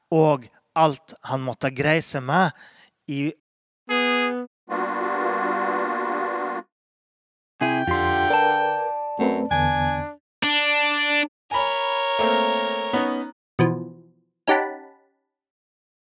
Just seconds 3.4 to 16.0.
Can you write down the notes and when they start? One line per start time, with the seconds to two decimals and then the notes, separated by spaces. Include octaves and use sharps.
3.90 B3 G#4
4.70 G3 A#3 B3 D4 F4 F#4
7.61 C3 E4 G#4 G5
7.87 F2 D3 F4 G4 C6
8.30 A#4 B4 D5 A5
9.19 F#2 A3 C4 B4
9.51 E2 D3 B3 D4 G#5
10.43 D4
11.51 A#4 C#5 G#5 B5
12.19 A3 A#3 C4
12.93 B3 C#4 D#4
13.59 B2 E3 F3
14.47 C#4 D#4 G4 F#5 A5 B5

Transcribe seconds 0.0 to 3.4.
òg alt han måtte greie seg med i,